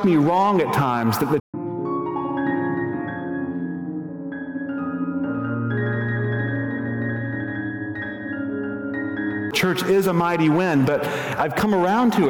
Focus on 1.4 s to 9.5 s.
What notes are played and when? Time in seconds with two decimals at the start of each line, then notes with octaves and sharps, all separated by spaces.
1.54 F3
1.77 C#3
1.85 C#6
2.00 C#3
2.06 A#5
2.16 G#5
2.24 C#4
2.37 G#6
2.46 F3 A#6
2.70 F3
2.77 A#6
2.93 F3
3.08 G#6
3.16 C#3
3.39 F2
3.62 D#3
3.85 D#3
4.09 C#4
4.32 F2 G#6
4.54 C#4
4.69 F6
4.78 F2 D#6
5.01 C#4
5.23 A#2 F6
5.34 D#6
5.44 A#2 F6
5.70 G#3 G#6
5.77 A#6
5.86 G#6
5.93 A#2 A#6
6.01 G#6
6.08 A#6
6.16 G#3 G#6
6.24 A#6
6.32 G#6
6.39 C#4 A#6
6.48 G#6
6.55 A#6
6.63 A#2 G#6
6.71 A#6
6.78 G#6
6.85 C#4 A#6
6.93 G#6
7.02 A#6
7.08 C#4 G#6
7.16 A#6
7.25 G#6
7.32 G#2 A#6
7.40 G#6
7.48 A#6
7.55 G#2 G#6
7.78 G#2
7.95 A#6
8.01 G#2 G#6
8.24 C#4
8.32 F6
8.48 G#3
8.63 F6
8.70 C#4
8.94 G#2 A#6
9.16 G#2 G#6
9.30 A#6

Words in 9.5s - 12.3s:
church is a mighty wind, but I've come around to